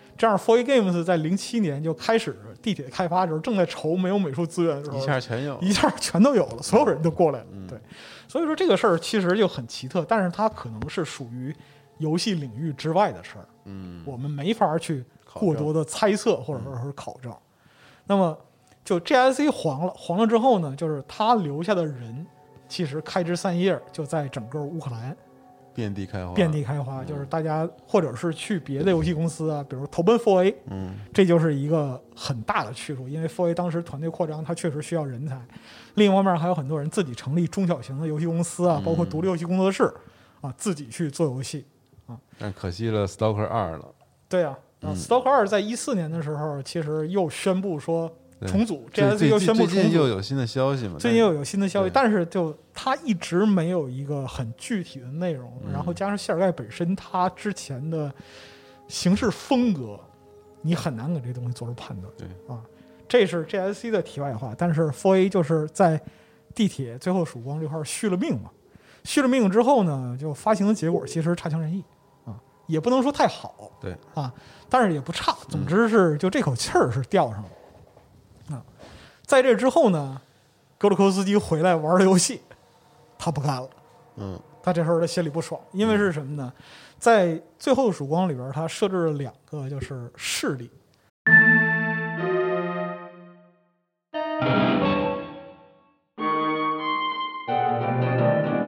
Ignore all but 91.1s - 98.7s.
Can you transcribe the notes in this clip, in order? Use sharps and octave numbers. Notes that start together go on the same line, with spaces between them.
E3 A3 A#3 A5 A6
F3 F4 F#4 D#5 F6
D#4 E5
C3 D4 G#4 B4
G3 B3 E4
E2 C#5 A5
D#3 C#6
C6
G#4 A4 C#5 E5 F#5 G5
A#2
B2 F3 A3 G4 F5
B2 F3 C#4 G4 D#5 A5
A2 D3 D#3 G3 A3
G#3 B3 C#4 D4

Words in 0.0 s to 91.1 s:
这样 f o r Games 在零七年就开始地铁开发的时候，正在愁没有美术资源的时候，一下全有，一下全都有了，所有人都过来了。嗯对，所以说这个事儿其实就很奇特，但是它可能是属于游戏领域之外的事儿，嗯我们没法去过多的猜测或者说是考证。那么 就 GSC 黄了，黄了之后呢，就是他留下的人 其实开枝散叶，就在整个乌克兰 遍地开花，遍地开花，就是大家或者是去别的游戏公司啊，比如投奔 f o A，嗯。这就是一个很大的去处，因为 f o A 当时团队扩张，它确实需要人才。另一方面，还有很多人自己成立中小型的游戏公司啊，包括独立游戏工作室啊，自己去做游戏啊。但可惜了 Stalker 二了，对啊，然后 Stalker 二在一四年的时候，其实又宣布说 重组最，GSC 又宣布重最近又，有新的消息嘛？最近又有新的消息，但是就它一直没有一个很具体的内容，嗯然后加上谢尔盖本身他之前的行事风格，你很难给这东西做出判断。对啊，这是 GSC 的题外话，但是 f o A 就是在 地铁最后曙光这块儿续了命嘛，续了命之后呢，就发行的结果其实差强人意啊，也不能说太好，对啊，但是也不差。总之是就这口气儿是吊上了啊。在这之后呢，格鲁科斯基回来玩了游戏，他不干了。嗯他这时候他心里不爽，因为是什么呢？在最后的曙光里边，他设置了两个就是势力，